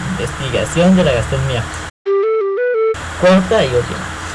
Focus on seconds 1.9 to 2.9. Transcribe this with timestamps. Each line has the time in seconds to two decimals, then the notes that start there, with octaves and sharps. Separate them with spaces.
2.06 G4
2.23 A4
2.41 G4
2.57 B4
2.74 A4